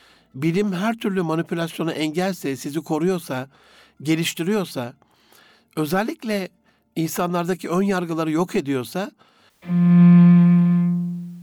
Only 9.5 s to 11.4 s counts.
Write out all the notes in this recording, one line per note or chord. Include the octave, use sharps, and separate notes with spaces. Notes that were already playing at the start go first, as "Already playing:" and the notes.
F3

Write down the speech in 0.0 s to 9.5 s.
bilim her türlü manipülasyona engelse, sizi koruyorsa, geliştiriyorsa, özellikle insanlardaki ön yargıları yok ediyorsa,